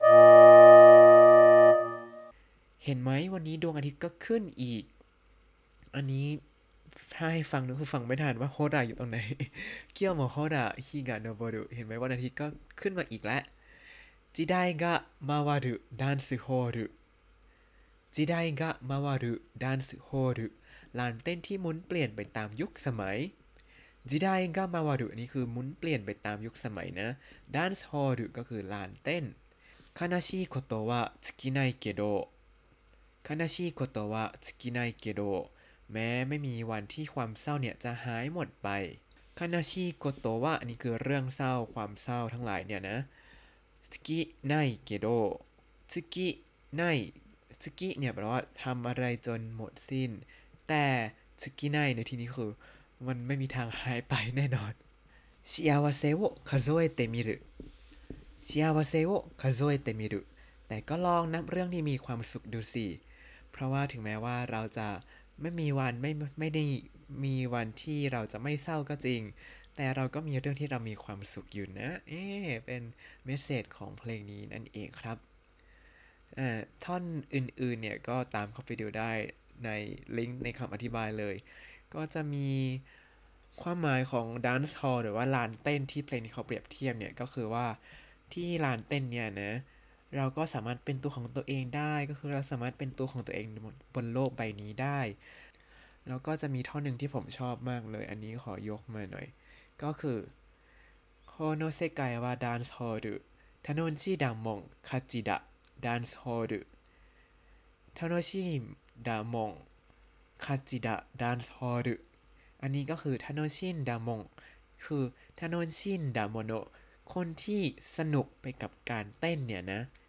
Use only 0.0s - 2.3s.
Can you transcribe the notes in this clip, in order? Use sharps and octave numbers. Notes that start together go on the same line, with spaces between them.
A#2 D5 D#5